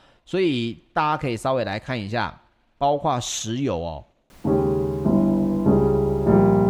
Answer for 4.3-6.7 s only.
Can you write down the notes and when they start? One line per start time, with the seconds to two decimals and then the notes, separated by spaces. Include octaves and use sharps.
4.44 D#2 C#3 G#3 C#4 G4
5.04 G1 G2 E3
5.65 C#2 C#3 G3 C#4
6.26 A#1 A#2 G3